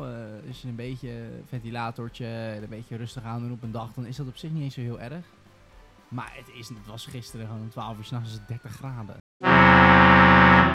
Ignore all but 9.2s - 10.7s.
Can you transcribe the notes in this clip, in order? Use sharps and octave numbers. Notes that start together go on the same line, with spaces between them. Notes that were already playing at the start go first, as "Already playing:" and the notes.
E2 C3 F#3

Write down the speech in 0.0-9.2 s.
Eh, als je een beetje ventilatortje en een beetje rustig aan doen op een dag, dan is dat op zich niet eens zo heel erg. Maar het, is, het was gisteren gewoon om 12 uur s'nachts 30 graden.